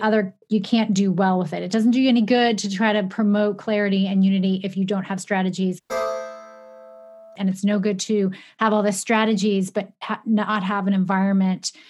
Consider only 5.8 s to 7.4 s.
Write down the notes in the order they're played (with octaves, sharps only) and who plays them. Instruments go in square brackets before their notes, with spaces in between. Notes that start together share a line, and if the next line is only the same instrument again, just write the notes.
[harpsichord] A3 E4 C5 A5 D6 D#6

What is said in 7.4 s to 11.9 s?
And it's no good to have all the strategies, but ha- not have an environment